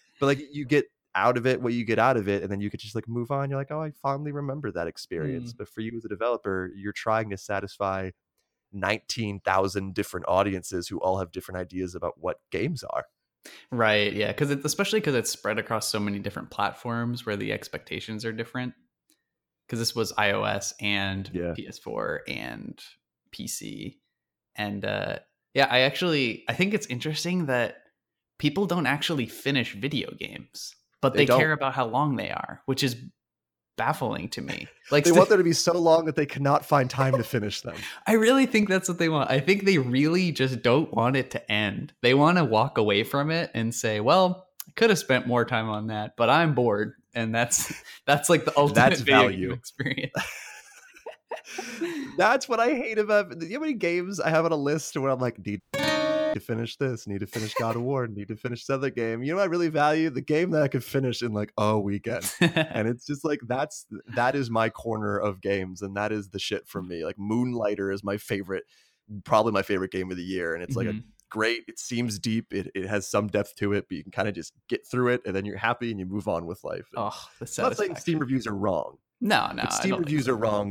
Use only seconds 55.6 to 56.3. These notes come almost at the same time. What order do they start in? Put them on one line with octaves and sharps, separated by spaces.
C#5 D4 D#4 D#5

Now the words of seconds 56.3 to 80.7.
to finish this, need to finish God of War, need to finish this other game. You know, I really value the game that I could finish in like a weekend, and it's just like that's that is my corner of games, and that is the shit for me. Like Moonlighter is my favorite, probably my favorite game of the year, and it's mm-hmm. like a mm-hmm. great. It seems deep. It, it has some depth to it, but you can kind of just get through it, and then you're happy and you move on with life. And oh, I'm not saying Steam reviews are wrong. No, no. If Steam reviews are wrong.